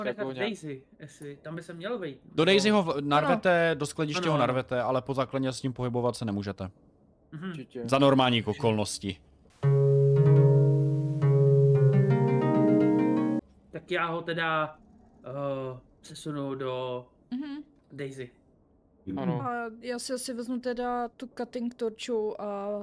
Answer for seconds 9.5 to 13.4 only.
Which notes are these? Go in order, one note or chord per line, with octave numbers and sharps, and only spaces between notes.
C#3
D#3
C#3
D#3
C#3
C3
G3
A#3
C4
D#4
G#3
A#3
A#3
C4
C#4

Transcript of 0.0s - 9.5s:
nechat jako v nějak- Daisy, jestli tam by se měl vejít. Do Daisy ho narvete, do skladiště Ano, ho ano. narvete, ale po základně s ním pohybovat se nemůžete. Mhm. Určitě. Za normálních okolností.